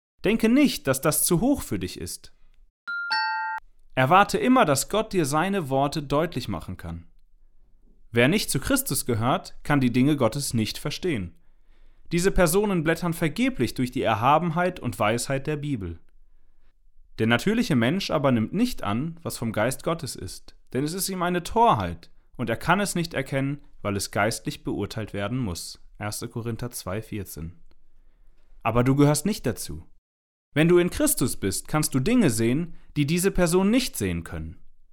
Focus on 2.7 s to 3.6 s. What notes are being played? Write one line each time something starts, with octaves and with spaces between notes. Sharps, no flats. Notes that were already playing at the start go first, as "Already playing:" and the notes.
F6
A5 G6 A#6